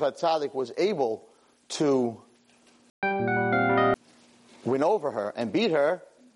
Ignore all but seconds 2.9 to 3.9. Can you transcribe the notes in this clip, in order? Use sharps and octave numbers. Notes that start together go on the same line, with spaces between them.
G3 G5
A#2
F#5
G3
C4 F5
G3
D#5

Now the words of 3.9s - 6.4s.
win over her and beat her,